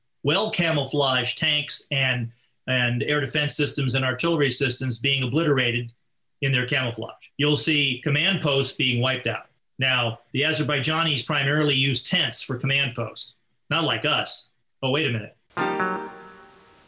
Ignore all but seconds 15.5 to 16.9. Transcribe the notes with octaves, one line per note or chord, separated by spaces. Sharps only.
F3 G3 A#3 D#4 G4
F#3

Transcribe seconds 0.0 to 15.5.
well camouflaged tanks and and air defense systems and artillery systems being obliterated in their camouflage. You'll see command posts being wiped out. Now, the Azerbaijanis primarily use tents for command posts, not like us. Oh, wait a minute.